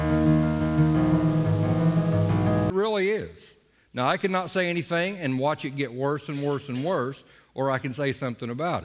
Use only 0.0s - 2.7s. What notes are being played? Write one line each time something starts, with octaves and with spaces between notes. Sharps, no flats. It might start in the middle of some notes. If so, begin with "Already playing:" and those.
Already playing: D#2 A#3
D#3
D#2
A#3
D#2
D#3
A#1
E3
G#3
G#2
A#1
E3
G#3
G#2
B1
G#3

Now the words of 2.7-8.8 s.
really is. Now, I cannot say anything and watch it get worse and worse and worse, or I can say something about